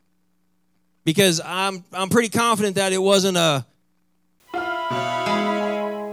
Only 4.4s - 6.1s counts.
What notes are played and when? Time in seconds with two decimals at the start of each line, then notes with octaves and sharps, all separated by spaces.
4.54 E4 F4 F5 B5 F6
4.90 B2 C#5 F5
5.26 G#3
5.61 G#5